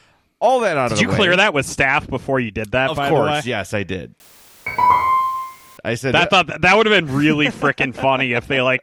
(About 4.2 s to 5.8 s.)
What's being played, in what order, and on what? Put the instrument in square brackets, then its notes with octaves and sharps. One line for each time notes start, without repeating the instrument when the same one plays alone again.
[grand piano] C#7
B5
C6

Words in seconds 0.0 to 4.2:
All that out of did the you clear that with staff before you did that? Of by the way? course, yes, I did.